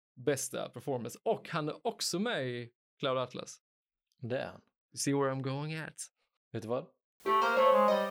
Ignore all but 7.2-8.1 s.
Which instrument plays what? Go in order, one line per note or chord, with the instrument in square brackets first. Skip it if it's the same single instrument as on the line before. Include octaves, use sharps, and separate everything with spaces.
[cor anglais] A3 [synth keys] G4
[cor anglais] A#3 [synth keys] C5
[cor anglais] A3 [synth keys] C#5
[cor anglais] G#3
[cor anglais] G3 [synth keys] D#5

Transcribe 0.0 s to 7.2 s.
bästa performance. Och han är också med i Cloud Atlas. Det är han. You see where I'm going at? Vet du vad?